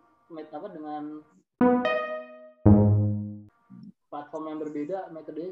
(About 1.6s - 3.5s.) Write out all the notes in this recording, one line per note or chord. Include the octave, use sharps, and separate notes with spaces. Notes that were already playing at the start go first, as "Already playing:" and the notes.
B3
D#5
G#2